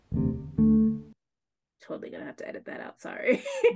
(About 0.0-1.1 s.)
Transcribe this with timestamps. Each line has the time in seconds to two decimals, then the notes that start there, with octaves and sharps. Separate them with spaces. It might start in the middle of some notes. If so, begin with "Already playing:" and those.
0.12 E1 D2 C3
0.58 D2 D3 A3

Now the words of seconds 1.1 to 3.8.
totally gonna have to edit that out. Sorry.